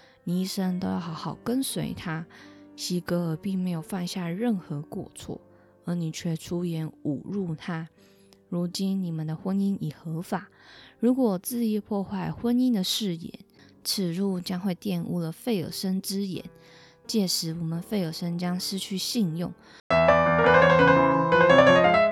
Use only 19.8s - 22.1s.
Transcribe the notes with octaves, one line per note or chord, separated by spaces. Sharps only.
E2 E5
E2 D5
E2
A#4
E2 B4
C5
E2 C#5
C5
C#3 B4
C5
E3
E3
F3 B4
C5
C3 C#5
D5
F3 C#5
D#5
G#3 F5
E5